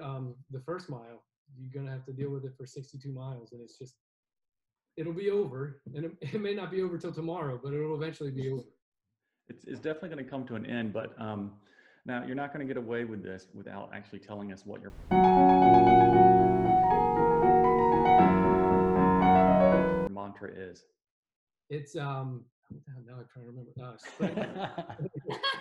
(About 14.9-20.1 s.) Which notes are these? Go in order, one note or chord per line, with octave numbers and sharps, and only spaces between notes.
F#3 F#5
G#5
C#4 F#5
G#5
A#2 F#5
G#5
A#2 F#5
G#5
F#3 F#4 F#5
E4
E3 F#4 F#5
A#5
A#3 G#4 G#5
E3 A#4 A#5
G#5
A#3 F#4 F#5
A#3 B5
A#5
E3 G#5
F#5
F#2 E4 E5
F#3
F#2
F#2
F#2 F#5
E5
F#2 D#5
C#5
E3 B4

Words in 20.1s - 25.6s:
mantra is. It's um what the hell, now i'm trying to remember uh, strength.